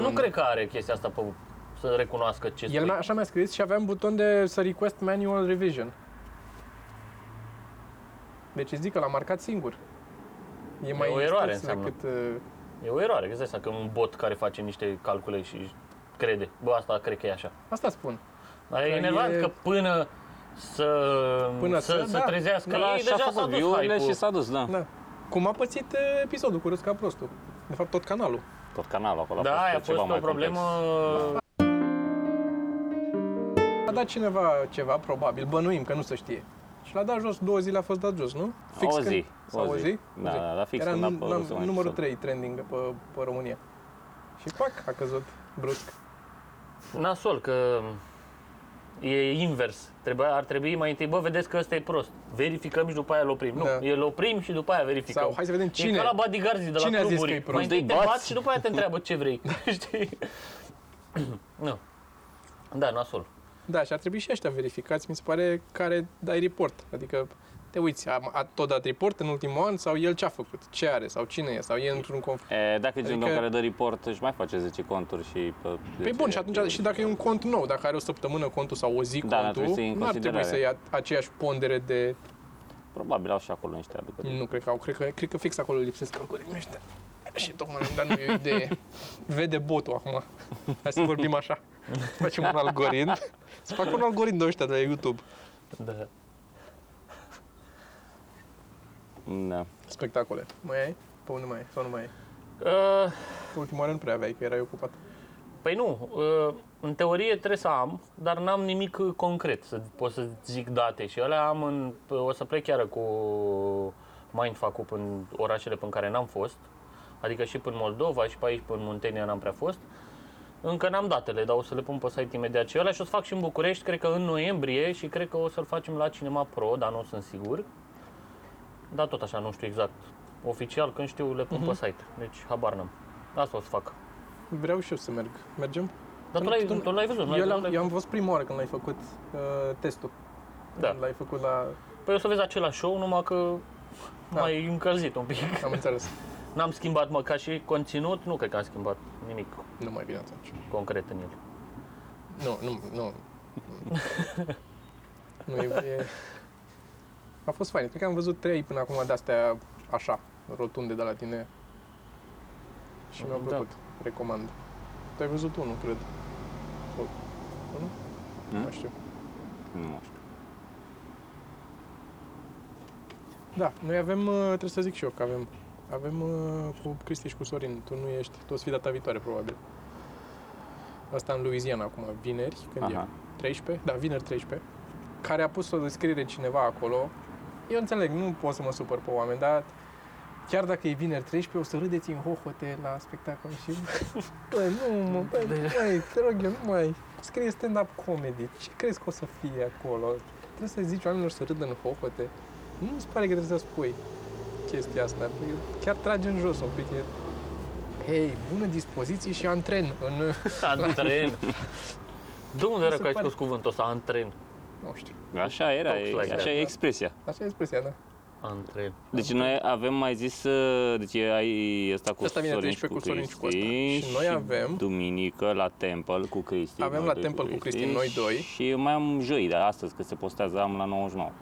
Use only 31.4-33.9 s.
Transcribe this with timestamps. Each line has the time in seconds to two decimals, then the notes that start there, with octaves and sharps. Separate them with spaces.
31.59 F3 D4
31.81 C4
32.03 D#4
32.25 D#4
32.47 D#4
32.70 D#4
32.91 D#4
33.13 G3
33.36 A#3
33.57 A#3 A4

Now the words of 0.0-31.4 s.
Nu cred că are chestia asta pe, să recunoască ce El spui. mi-a, așa mi-a scris și aveam buton de să request manual revision. Deci îți zic că l-a marcat singur. E mai o eroare strâns înseamnă. decât, uh, E o eroare, că îți dai seama că e un bot care face niște calcule și crede. Bă, asta cred că e așa. Asta spun. Dar e Că enervant e- că până să, Până să, să- să da. trezească Că ei, la și-a deja s-a făcut dus view-urile hype-ul. și s-a dus, da. Da. Cum a pățit uh, episodul cu Râs ca prostul. De fapt, tot canalul. Tot canalul acolo Da, aia a ceva fost o mai problemă... complex.